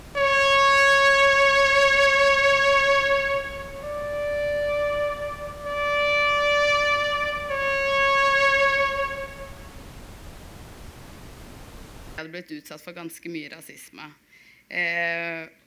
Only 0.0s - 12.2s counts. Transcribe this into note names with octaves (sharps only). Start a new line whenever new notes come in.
C#5
D5
D5
C#5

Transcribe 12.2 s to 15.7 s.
hadde blitt utsatt for ganske mye rasisme. Eh,